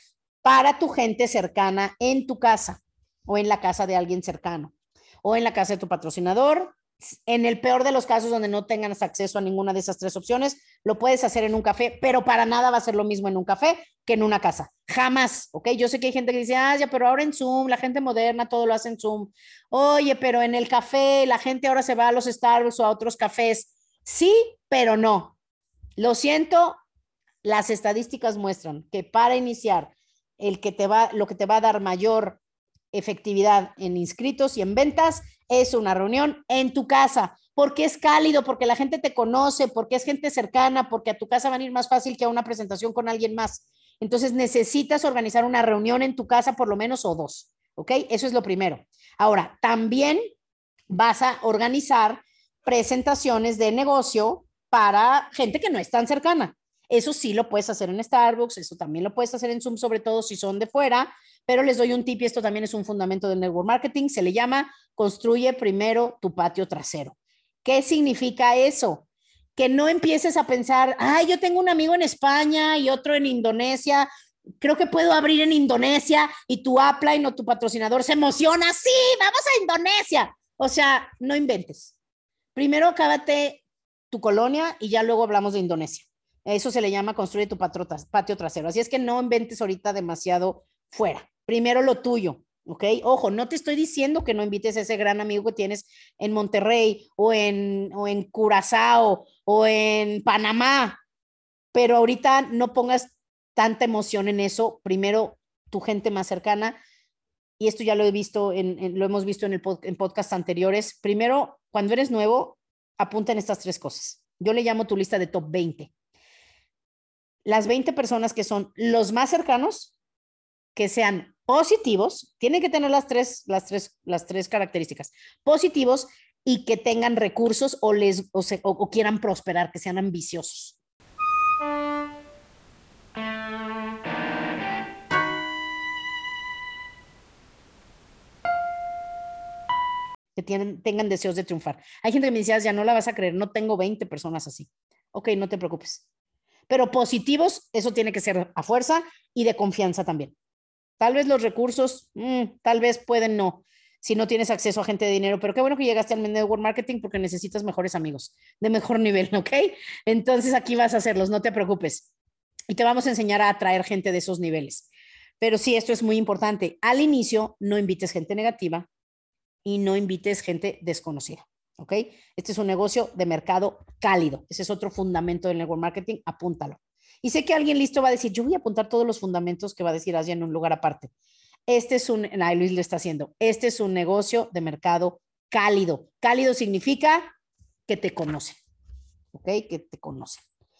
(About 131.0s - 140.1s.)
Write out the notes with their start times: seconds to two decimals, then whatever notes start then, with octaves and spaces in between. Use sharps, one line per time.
131.19 D#6
131.61 D4
133.17 A3
134.05 E3 A#3 B3 D4 D#4
134.57 A2 G4
135.11 D#4 F#4 C#5 B5
138.45 F5
139.69 B5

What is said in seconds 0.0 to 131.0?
para tu gente cercana en tu casa o en la casa de alguien cercano o en la casa de tu patrocinador en el peor de los casos donde no tengas acceso a ninguna de esas tres opciones, lo puedes hacer en un café, pero para nada va a ser lo mismo en un café que en una casa. Jamás, ¿ok? Yo sé que hay gente que dice, ah, ya, pero ahora en Zoom, la gente moderna todo lo hace en Zoom. Oye, pero en el café, la gente ahora se va a los Starbucks o a otros cafés. Sí, pero no. Lo siento, las estadísticas muestran que para iniciar, el que te va, lo que te va a dar mayor efectividad en inscritos y en ventas es una reunión en tu casa, porque es cálido, porque la gente te conoce, porque es gente cercana, porque a tu casa van a ir más fácil que a una presentación con alguien más. Entonces necesitas organizar una reunión en tu casa por lo menos o dos, ¿ok? Eso es lo primero. Ahora, también vas a organizar presentaciones de negocio para gente que no es tan cercana. Eso sí lo puedes hacer en Starbucks, eso también lo puedes hacer en Zoom, sobre todo si son de fuera, pero les doy un tip y esto también es un fundamento del network marketing, se le llama construye primero tu patio trasero. ¿Qué significa eso? Que no empieces a pensar, ay, yo tengo un amigo en España y otro en Indonesia, creo que puedo abrir en Indonesia y tu upline o tu patrocinador se emociona, sí, vamos a Indonesia. O sea, no inventes. Primero acábate tu colonia y ya luego hablamos de Indonesia. Eso se le llama construye tu patio trasero. Así es que no inventes ahorita demasiado fuera primero lo tuyo, ¿ok? Ojo, no te estoy diciendo que no invites a ese gran amigo que tienes en Monterrey o en, o en Curazao o en Panamá, pero ahorita no pongas tanta emoción en eso. Primero, tu gente más cercana, y esto ya lo he visto, en, lo hemos visto en, el en podcast anteriores. Primero, cuando eres nuevo, apunta en estas tres cosas. Yo le llamo tu lista de top 20. Las 20 personas que son los más cercanos, que sean positivos, tienen que tener las tres, las tres, las tres características, positivos y que tengan recursos o, les, o, quieran prosperar, que sean ambiciosos,